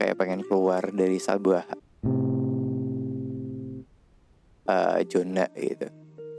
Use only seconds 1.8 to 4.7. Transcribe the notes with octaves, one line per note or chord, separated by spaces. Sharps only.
A2 C3